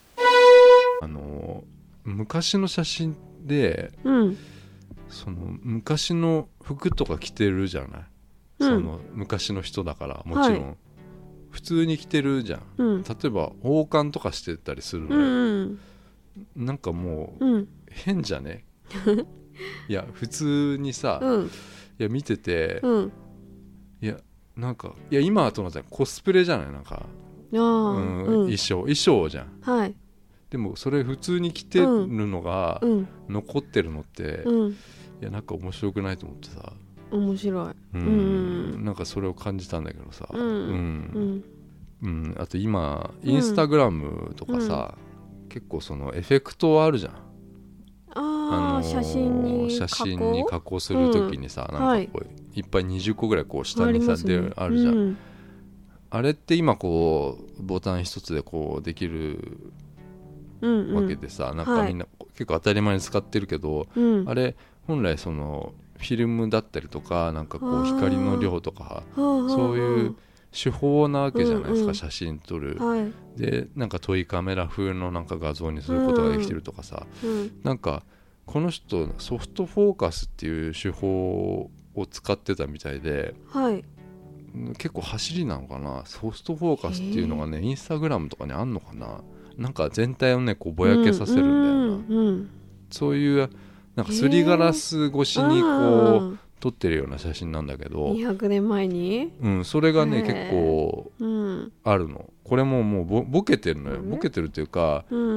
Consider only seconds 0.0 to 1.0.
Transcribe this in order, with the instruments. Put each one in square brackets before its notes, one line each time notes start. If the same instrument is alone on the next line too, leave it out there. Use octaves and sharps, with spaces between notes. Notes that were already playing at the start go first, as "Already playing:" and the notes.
[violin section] B4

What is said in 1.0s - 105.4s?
あの昔の写真でうん。その昔の服とか着てるじゃない、うん。その昔の人だからもちろん、は普通に着てるじゃん。うん。例えば王冠とかしてたりするうのよ、んなんかもううん。変じゃね？いや普通にさ、いうん。や見てて、うん。いやなんかいや今はとなったらコスプレじゃない？なんか、うん。衣装。衣装じゃん。はいでもそれ普通に着てるのがうん。残ってるのって、いうん。やなんか面白くないと思ってさ。面白い。うん、うん。なんかそれを感じたんだけどさ、うん。うん。あと今インスタグラムとかさ、結構そのエフェクトあるじゃん。ああ写真に写真に加工するときにさ、うん。なんかこうい。っぱい20個ぐらいこう下にさ、であるじゃん、うん。あれって今こうボタン一つでこうできるうんわけでさ、なんかみんな結構当たり前に使ってるけど、うん。あれ本来そのフィルムだったりとかなんかこう光の量とかそそういう手法なわけじゃないですか、うんうん。写真撮る、はい。でなんかトイカメラ風のなんか画像にすることができてるとかさ、うんなんかこの人ソフトフォーカスっていう手法を使ってたみたいではい。結構走りなのかな。ソフトフォーカスっていうのがねインスタグラムとかにあんのかななんか全体をねこうぼやけさせるんだよな、うんうんそういうなんかすりガラス越しにこ う撮ってるような写真なんだけど、200年前に？うん、それがね結構うん。あるの。これももうボボケてるのよ。うん。ボケてるっていうか、うん。